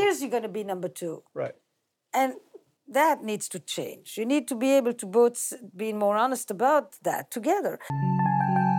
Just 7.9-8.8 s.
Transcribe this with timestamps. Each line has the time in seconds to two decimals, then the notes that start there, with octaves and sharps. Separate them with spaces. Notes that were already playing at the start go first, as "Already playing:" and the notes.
Already playing: C#3 A5
8.02 F#3
8.19 A5
8.25 C#3 G#5
8.41 G5
8.48 F#3
8.56 G5